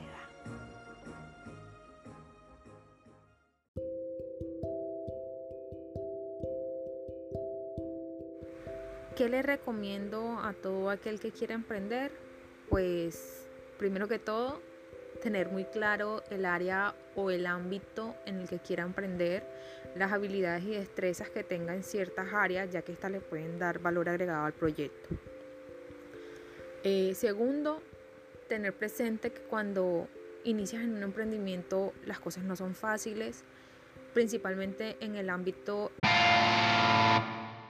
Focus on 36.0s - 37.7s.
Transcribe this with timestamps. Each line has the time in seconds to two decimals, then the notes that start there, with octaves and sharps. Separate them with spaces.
36.04 A2 F4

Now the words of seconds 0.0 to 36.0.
da. ¿Qué le recomiendo a todo aquel que quiera emprender? Pues primero que todo, tener muy claro el área o el ámbito en el que quiera emprender, las habilidades y destrezas que tenga en ciertas áreas, ya que éstas le pueden dar valor agregado al proyecto. Eh, segundo, tener presente que cuando inicias en un emprendimiento las cosas no son fáciles, principalmente en el ámbito